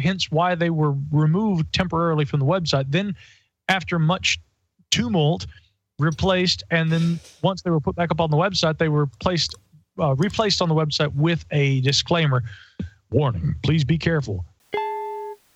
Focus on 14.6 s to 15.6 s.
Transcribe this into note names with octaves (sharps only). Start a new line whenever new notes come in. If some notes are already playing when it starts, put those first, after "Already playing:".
G#4 A5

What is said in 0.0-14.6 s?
Hence, why they were removed temporarily from the website. Then, after much tumult, replaced, and then once they were put back up on the website, they were placed uh, replaced on the website with a disclaimer: "Warning: Please be careful.